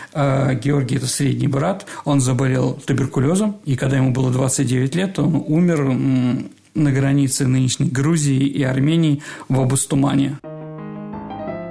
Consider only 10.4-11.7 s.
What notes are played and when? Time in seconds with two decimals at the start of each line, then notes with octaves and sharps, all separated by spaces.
10.44 D#3 D#5
10.61 D#3
10.78 G#3
10.96 G#3
11.13 A1 A5
11.30 G#2 G5
11.39 D#5
11.47 F3 E5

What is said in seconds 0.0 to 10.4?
э, Георгий– это средний брат, он заболел туберкулезом, и когда ему было 29 лет, он умер на границе нынешней Грузии и Армении в Абустумане.